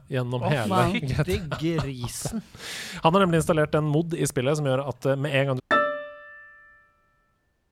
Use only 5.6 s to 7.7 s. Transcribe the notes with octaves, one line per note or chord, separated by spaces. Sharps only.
D5 E6 A6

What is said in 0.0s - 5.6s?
gjennom hele. Fytti grisen. Han har nemlig installert en mod i spillet som gjør at eh, med en gang